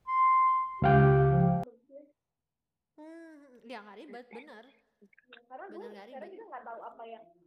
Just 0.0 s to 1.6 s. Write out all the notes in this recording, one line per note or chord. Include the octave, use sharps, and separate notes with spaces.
C6
C#2 G4 F5 G5
F3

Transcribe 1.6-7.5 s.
menurut gue. Hmm ya gak ribet bener. Ya, karena gue ribet. kita nggak tahu apa yang